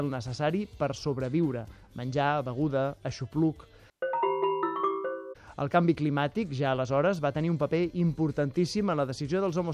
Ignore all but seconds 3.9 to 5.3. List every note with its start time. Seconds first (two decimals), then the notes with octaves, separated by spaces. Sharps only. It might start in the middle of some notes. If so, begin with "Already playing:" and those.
4.02 C5
4.13 A#5
4.23 G4 B5
4.43 G4 B5
4.63 E4 E6
4.76 C#6
4.83 G4 D6
5.04 C5